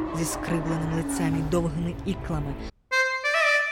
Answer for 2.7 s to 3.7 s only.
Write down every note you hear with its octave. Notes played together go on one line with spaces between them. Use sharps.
C5
D5
E5
D5